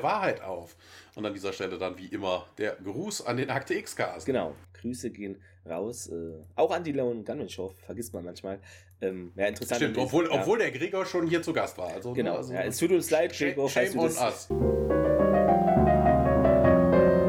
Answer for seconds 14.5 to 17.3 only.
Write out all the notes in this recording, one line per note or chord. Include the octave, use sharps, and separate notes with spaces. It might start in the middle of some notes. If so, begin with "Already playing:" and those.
Already playing: D2 F4 G4
D2 A#4 C5
D#3 B4 C#5
C5 D5
G3 C#5 D#5
D#5 F5
F3 F5 G5
E5 F#5
D2
D#5 F5
C2 D#5 F5
C#5 D#5
C2
D5 E5
F2 C#5 D#5
F#3 C5 D5